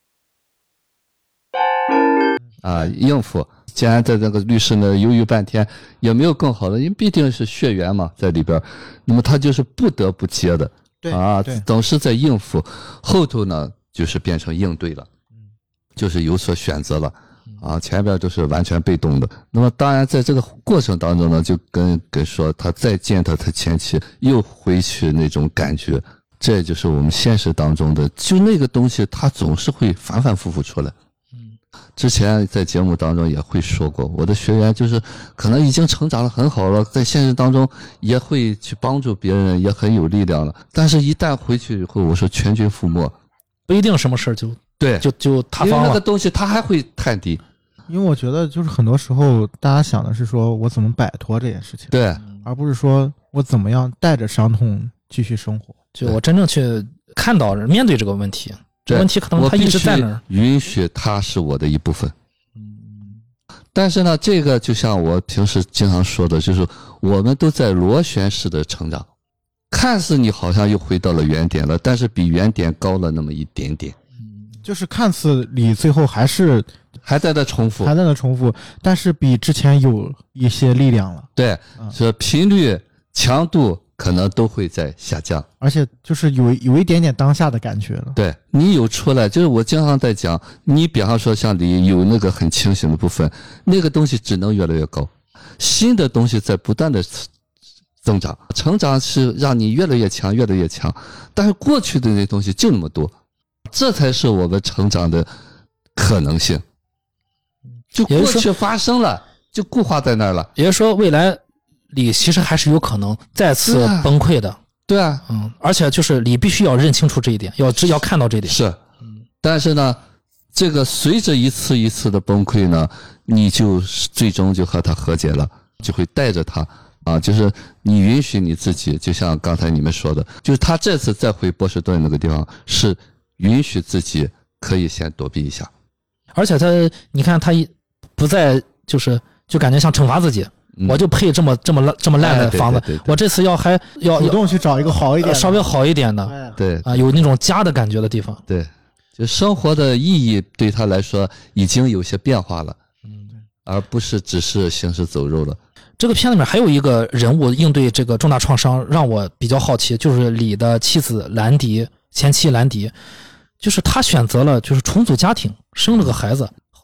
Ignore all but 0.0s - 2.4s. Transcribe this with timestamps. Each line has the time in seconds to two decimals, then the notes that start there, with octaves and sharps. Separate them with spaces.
1.54 C5 F#5 G#5 A5
1.89 C#4 E4 A#4 A5
2.17 G4 G6